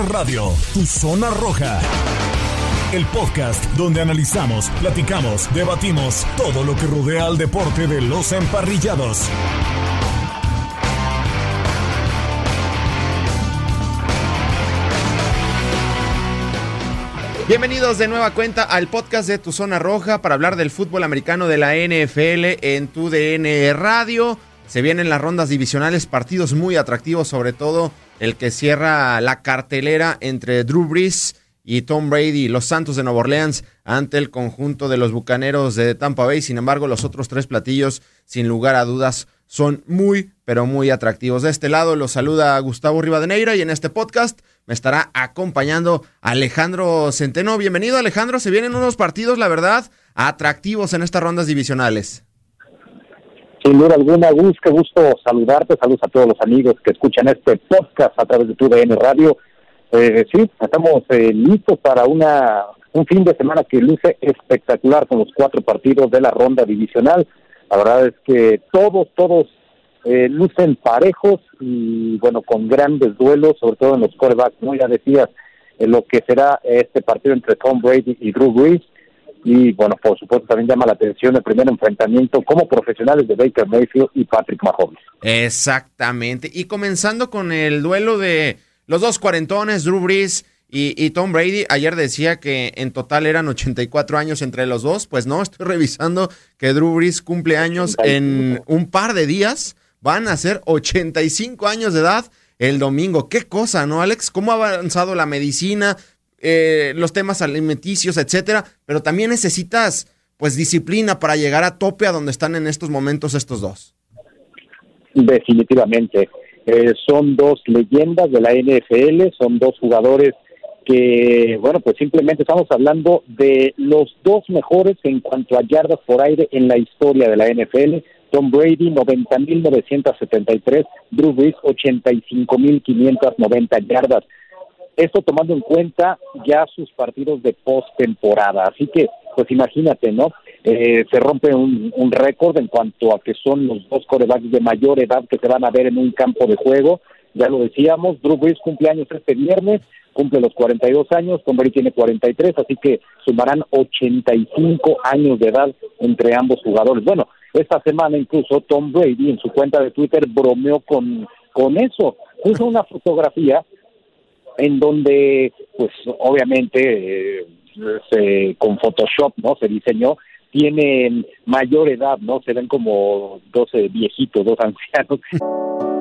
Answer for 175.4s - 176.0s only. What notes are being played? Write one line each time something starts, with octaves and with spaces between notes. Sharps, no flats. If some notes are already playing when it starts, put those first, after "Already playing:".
Already playing: F#3 A3 D4
F#3 A3 D4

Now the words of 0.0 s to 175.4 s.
Radio, Tu Zona Roja. El podcast donde analizamos, platicamos, debatimos todo lo que rodea al deporte de los emparrillados. Bienvenidos de nueva cuenta al podcast de Tu Zona Roja para hablar del fútbol americano de la NFL en Tu DN Radio. Se vienen las rondas divisionales, partidos muy atractivos, sobre todo el que cierra la cartelera entre Drew Brees y Tom Brady, los Santos de Nueva Orleans, ante el conjunto de los Bucaneros de Tampa Bay. Sin embargo, los otros tres platillos, sin lugar a dudas, son muy, pero muy atractivos. De este lado los saluda Gustavo Rivadeneira y en este podcast me estará acompañando Alejandro Centeno. Bienvenido, Alejandro. Se vienen unos partidos, la verdad, atractivos en estas rondas divisionales. Sin duda alguna, Gus, qué gusto saludarte. Saludos a todos los amigos que escuchan este podcast a través de tu DN Radio. Eh, sí, estamos eh, listos para una un fin de semana que luce espectacular con los cuatro partidos de la ronda divisional. La verdad es que todos, todos eh, lucen parejos y bueno, con grandes duelos, sobre todo en los quarterbacks, ¿no? Ya decías lo que será este partido entre Tom Brady y Drew Brees y bueno, por supuesto también llama la atención el primer enfrentamiento como profesionales de Baker Mayfield y Patrick Mahomes. Exactamente, y comenzando con el duelo de los dos cuarentones, Drew Brees y, Tom Brady, ayer decía que en total eran 84 años entre los dos, pues no, estoy revisando que Drew Brees cumple años en un par de días, van a ser 85 años de edad el domingo. Qué cosa, ¿no, Alex? ¿Cómo ha avanzado la medicina? Eh, los temas alimenticios, etcétera, pero también necesitas pues disciplina para llegar a tope a donde están en estos momentos estos dos. Definitivamente. Eh, son dos leyendas de la NFL, son dos jugadores que, bueno, pues simplemente estamos hablando de los dos mejores en cuanto a yardas por aire en la historia de la NFL. Tom Brady, 90.973, Drew Brees, 85.590 yardas. Esto tomando en cuenta ya sus partidos de postemporada. Así que, pues imagínate, ¿no? Eh, se rompe un, un récord en cuanto a que son los dos corebacks de mayor edad que se van a ver en un campo de juego. Ya lo decíamos, Drew Brees cumple años este viernes, cumple los 42 años, Tom Brady tiene 43, así que sumarán 85 años de edad entre ambos jugadores. Bueno, esta semana incluso Tom Brady en su cuenta de Twitter bromeó con, con eso. Puso una fotografía en donde, pues obviamente, eh, con Photoshop, ¿no? Se diseñó, tienen mayor edad, ¿no? Se ven como 12 viejitos, dos ancianos